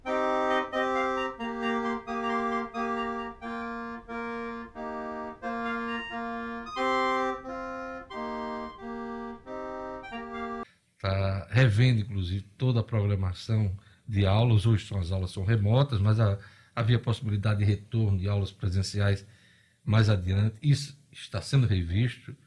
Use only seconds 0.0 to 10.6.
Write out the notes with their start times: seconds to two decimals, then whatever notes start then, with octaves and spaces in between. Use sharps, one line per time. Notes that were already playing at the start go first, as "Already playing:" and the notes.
0.05 C4 D#4 G4 G5
0.50 D#5
0.72 C4 D#5
0.75 G4
0.95 F5
1.17 A#5
1.39 A#3 A#5
1.43 G4
1.62 A#5
1.85 C6
2.07 A#3 G4 D#6
2.23 A#5
2.29 C6
2.51 C6
2.74 A#3 D#6
2.77 G4
2.97 A#5
3.18 A#5
3.41 A#3 F4 G5
4.08 A#3 F4 A#4
4.75 A#3 D#4 G4
5.42 A#3 F4 C5
5.65 F5
5.87 A#5
6.10 A#3 F4
6.66 D#6
6.76 C4 G4 C6
7.44 C4 F4
8.10 A#3 D#4 G4 C6
8.77 A#3 G4
9.45 C4 D#4 G4
10.03 G5
10.12 A#3 A#5
10.16 G4
10.34 F5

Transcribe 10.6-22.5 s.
tá revendo, inclusive, toda a programação de aulas. Hoje são, as aulas são remotas, mas a, havia possibilidade de retorno de aulas presenciais mais adiante. Isso está sendo revisto.